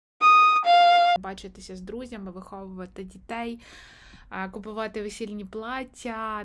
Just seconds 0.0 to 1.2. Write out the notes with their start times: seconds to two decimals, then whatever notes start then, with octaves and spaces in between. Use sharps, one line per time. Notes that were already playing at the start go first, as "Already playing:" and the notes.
0.22 D#6
0.65 F5